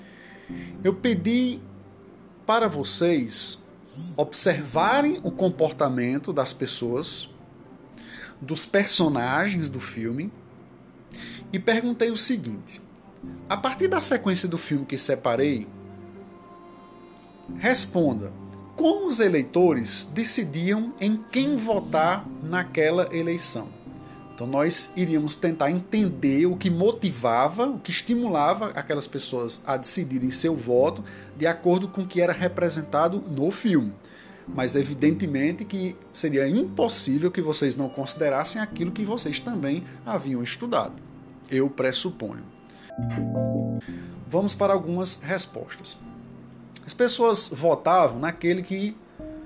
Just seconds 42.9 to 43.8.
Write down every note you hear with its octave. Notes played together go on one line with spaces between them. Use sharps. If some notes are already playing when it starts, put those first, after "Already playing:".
Already playing: E5 G5
A#2
G3 A#3 C#4
A#2 C5 E5
G3 A#3 C#4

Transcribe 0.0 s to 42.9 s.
Eu pedi para vocês observarem o comportamento das pessoas, dos personagens do filme, e perguntei o seguinte: a partir da sequência do filme que separei, responda como os eleitores decidiam em quem votar naquela eleição. Então nós iríamos tentar entender o que motivava, o que estimulava aquelas pessoas a decidirem seu voto de acordo com o que era representado no filme. Mas evidentemente que seria impossível que vocês não considerassem aquilo que vocês também haviam estudado. Eu pressuponho.